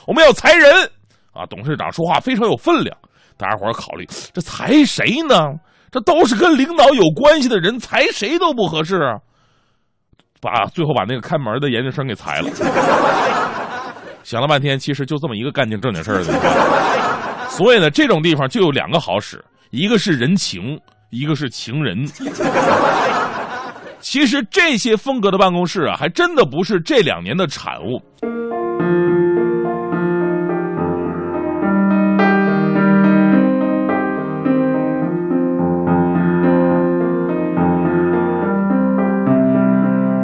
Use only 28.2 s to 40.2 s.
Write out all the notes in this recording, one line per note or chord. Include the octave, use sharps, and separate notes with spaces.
A#3
F4
F3
F3
A#3
F4
F3
D#4
G4
F2
F3
D#4
G3
D#4
G4
D#3
G3
D#4
C4
D#4
G4
D#3
C4
D#4
F3
C4
F2
F2
F3
C4
F3
A#3
D#4
F2
F3
A#3
G3
C4
G4
C3
G3
C4